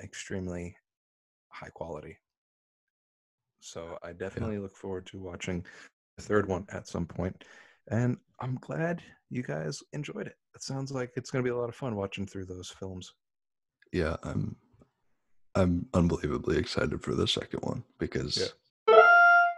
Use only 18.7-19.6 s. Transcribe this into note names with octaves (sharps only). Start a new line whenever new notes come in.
A4
E5
F5